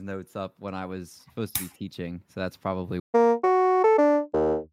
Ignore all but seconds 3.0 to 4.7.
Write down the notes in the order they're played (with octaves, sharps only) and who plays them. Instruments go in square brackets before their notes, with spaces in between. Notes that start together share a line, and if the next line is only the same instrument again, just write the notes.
[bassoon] A#3
F#4
A4
D4
D#2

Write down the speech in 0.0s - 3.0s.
notes up when I was supposed to be teaching, so that's probably